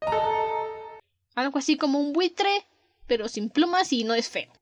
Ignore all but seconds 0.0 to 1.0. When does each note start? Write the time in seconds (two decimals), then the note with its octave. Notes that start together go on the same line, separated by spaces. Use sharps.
0.02 D#5
0.07 A#5
0.12 A4